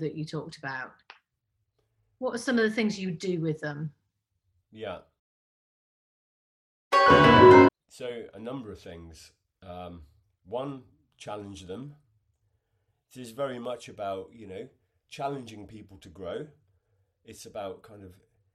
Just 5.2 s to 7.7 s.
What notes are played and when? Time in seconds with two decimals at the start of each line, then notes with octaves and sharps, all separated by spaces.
6.92 G4 C#5
7.06 D2 B4 F#6
7.24 A#2 E4
7.36 G#2 F#4 C#5
7.51 C#4 F4 C5 A#5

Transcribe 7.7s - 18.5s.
so a number of things. Um, one, challenge them. It is very much about you know challenging people to grow. It's about kind of